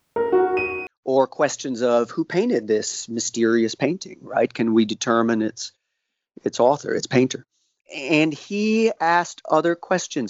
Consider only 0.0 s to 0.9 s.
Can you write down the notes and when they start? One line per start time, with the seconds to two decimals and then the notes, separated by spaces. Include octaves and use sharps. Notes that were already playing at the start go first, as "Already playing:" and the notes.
0.16 A#4
0.32 F#4
0.57 D#7